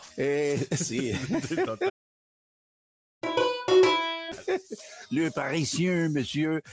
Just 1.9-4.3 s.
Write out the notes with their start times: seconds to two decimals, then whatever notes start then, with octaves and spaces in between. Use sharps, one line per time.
3.23 E4
3.37 B4
3.68 F#4
3.83 E4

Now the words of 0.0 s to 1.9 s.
eh, sí.